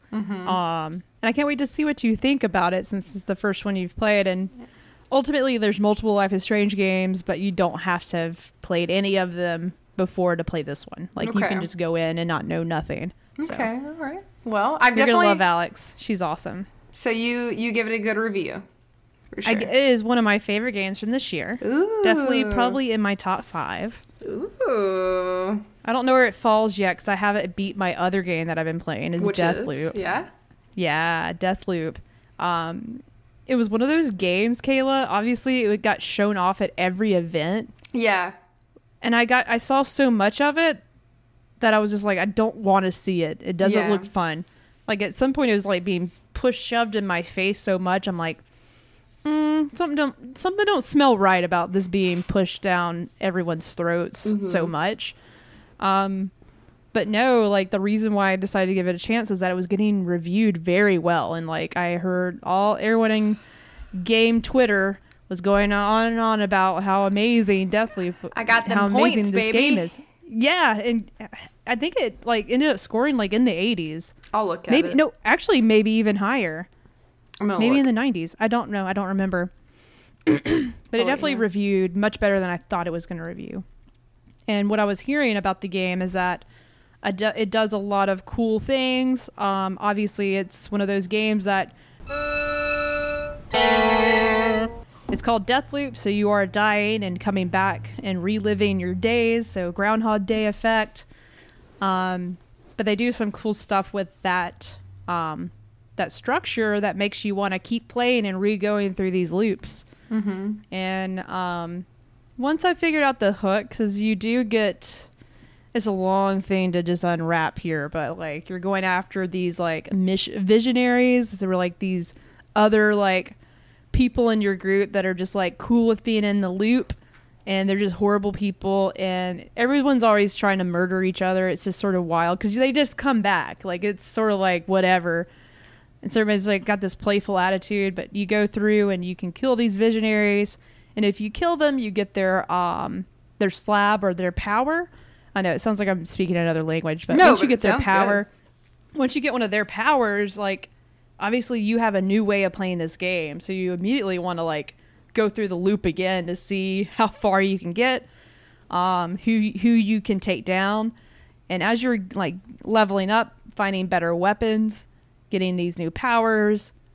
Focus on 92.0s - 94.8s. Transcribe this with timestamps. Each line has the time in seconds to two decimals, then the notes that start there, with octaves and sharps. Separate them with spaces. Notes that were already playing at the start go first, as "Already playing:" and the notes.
92.11 D4 E6
93.54 A3 A#3 A4 B4 F#5 G#5 B6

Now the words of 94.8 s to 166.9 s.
it's called Deathloop, so you are dying and coming back and reliving your days. So Groundhog Day effect. Um, but they do some cool stuff with that um, that structure that makes you want to keep playing and re-going through these loops. Mm-hmm. And um, once I figured out the hook, because you do get, it's a long thing to just unwrap here, but like you're going after these like visionaries. So we're like these other like people in your group that are just like cool with being in the loop. And they're just horrible people, and everyone's always trying to murder each other. It's just sort of wild because they just come back. Like it's sort of like whatever. And so everybody's like got this playful attitude, but you go through and you can kill these visionaries, and if you kill them, you get their um their slab or their power. I know it sounds like I'm speaking another language, but No, once you get their power, once you get one of their powers, like obviously you have a new way of playing this game, so you immediately want to like go through the loop again to see how far you can get, um, who who you can take down, and as you're like leveling up, finding better weapons, getting these new powers,